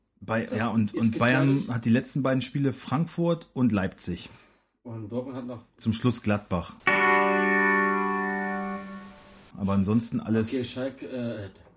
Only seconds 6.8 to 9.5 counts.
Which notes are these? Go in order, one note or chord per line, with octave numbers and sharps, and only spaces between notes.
G3 D4 F#4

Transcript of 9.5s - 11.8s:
Aber ansonsten alles. Okay, Schalke, äh,